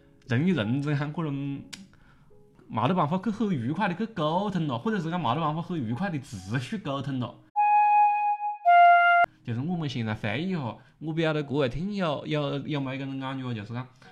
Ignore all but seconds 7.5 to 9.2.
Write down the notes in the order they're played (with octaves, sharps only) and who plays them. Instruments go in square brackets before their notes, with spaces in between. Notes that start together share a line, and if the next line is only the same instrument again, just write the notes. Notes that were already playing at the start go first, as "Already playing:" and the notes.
[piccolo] G#5
F5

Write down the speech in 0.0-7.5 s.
人与人之间可能没得办法去很愉快的去沟通了，或者是讲没得办法很愉快的持续沟通了。